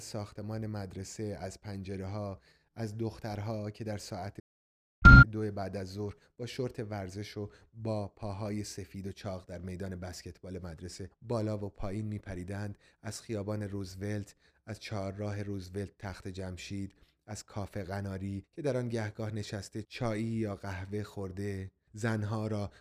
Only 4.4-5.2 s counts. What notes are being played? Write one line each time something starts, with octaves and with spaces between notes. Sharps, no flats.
C3 F6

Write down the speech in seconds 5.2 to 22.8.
دو بعد از ظهر با شورت ورزش و با پاهای سفید و چاق در میدان بسکتبال مدرسه بالا و پایین میپریدند از خیابان روزولت از چهارراه روزولت تخت جمشید از کافه قناری که در آن گهگاه نشسته چایی یا قهوه خورده زنها را